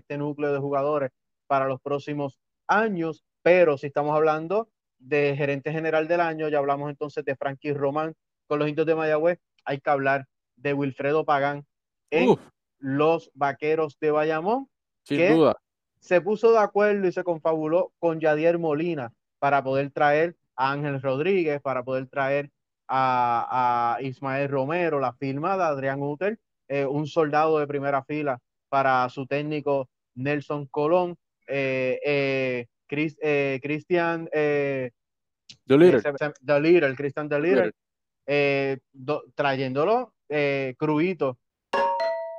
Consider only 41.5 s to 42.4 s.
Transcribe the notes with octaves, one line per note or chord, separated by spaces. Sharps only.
C#5 A#5
E5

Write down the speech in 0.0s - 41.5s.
este núcleo de jugadores para los próximos años. Pero si estamos hablando de gerente general del año, ya hablamos entonces de Frankie Román con los indios de Mayagüez, hay que hablar de Wilfredo Pagán en Uf. los vaqueros de Bayamón, Sin que duda. Se puso de acuerdo y se confabuló con Yadier Molina para poder traer a Ángel Rodríguez, para poder traer a, a Ismael Romero, la firma de Adrián Uter, eh, un soldado de primera fila para su técnico Nelson Colón, eh, eh, Chris, Cristian The Leader. The Leader, Christian The Leader, eh, trayéndolo eh, cruito